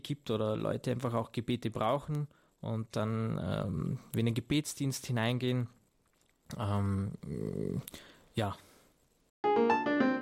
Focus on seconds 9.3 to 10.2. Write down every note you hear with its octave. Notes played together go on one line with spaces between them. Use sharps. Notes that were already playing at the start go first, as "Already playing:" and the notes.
G#4
A#3
A5
D4
C4